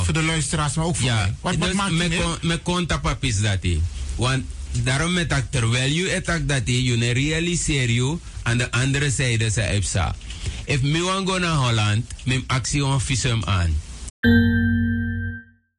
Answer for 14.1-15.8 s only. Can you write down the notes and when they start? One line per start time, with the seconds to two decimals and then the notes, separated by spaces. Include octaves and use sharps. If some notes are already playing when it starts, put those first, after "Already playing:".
14.23 G#1 F#2 A#3 G6 A6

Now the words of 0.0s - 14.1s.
Voor de luisteraars, maar ook voor mij. Wat, wat dus maakt hij me, mee? me papis dat hij. Want daarom met dat terwijl je het dat hij, je realiseer je aan de andere zijde zijn EPSA. If me go naar Holland, me actie een visum aan.